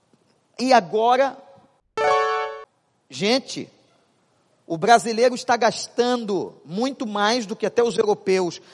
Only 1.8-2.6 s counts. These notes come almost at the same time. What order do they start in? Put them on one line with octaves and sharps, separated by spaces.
A4 D5 F#5 C#5 C#6